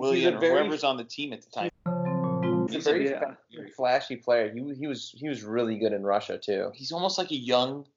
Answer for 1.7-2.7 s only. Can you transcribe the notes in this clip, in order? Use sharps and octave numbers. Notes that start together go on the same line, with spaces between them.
C#3 F3
F#3 C4
A#2
G#3 C4 F4
F3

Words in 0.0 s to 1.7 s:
Willian a or very- whoever's on the team at the time.